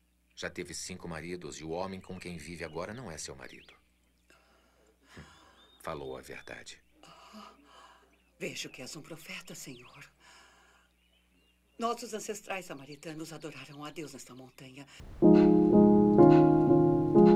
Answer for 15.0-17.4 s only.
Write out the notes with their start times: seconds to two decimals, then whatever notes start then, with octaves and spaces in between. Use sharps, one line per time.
15.22 F3 G#3 D#4
15.70 F3 G#3 D#4
16.18 D#3 C#4 F4
16.67 D#3 C#4 F4
17.15 F3 G#3 F4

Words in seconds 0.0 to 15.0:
Já teve cinco maridos e o homem com quem vive agora não é seu marido. Hum, falou a verdade. Vejo que és um profeta, Senhor. Nossos ancestrais samaritanos adoraram a Deus nesta montanha.